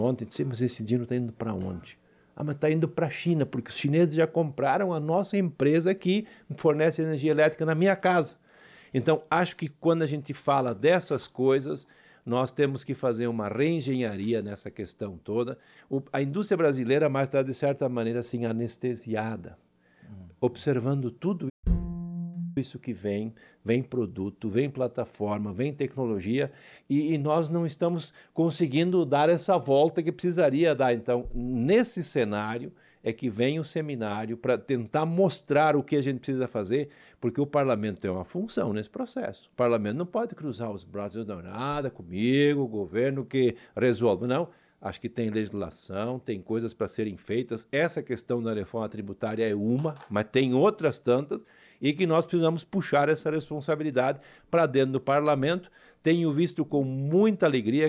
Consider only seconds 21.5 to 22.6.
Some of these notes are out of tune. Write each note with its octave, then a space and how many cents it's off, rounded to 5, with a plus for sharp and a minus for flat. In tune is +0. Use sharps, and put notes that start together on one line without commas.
F3 -20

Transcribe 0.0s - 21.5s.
ontem, disse, mas esse dinheiro está indo para onde? Ah, mas está indo para a China, porque os chineses já compraram a nossa empresa que fornece energia elétrica na minha casa. Então, acho que quando a gente fala dessas coisas, nós temos que fazer uma reengenharia nessa questão toda. O, a indústria brasileira, mais está, de certa maneira, assim, anestesiada observando tudo